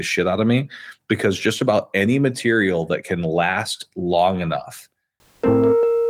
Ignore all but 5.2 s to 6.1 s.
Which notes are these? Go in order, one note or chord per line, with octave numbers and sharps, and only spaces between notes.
A2 A3 C4 A#4
A#4
A#4